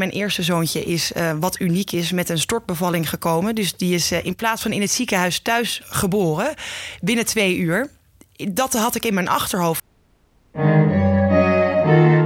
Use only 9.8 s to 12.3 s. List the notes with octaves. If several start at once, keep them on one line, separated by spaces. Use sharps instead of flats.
D3 D#3 G#3
F#2 E3 G3 C#5
F#3 C#4 F#4 D#5
D#3 A#3 F4 F#4 A4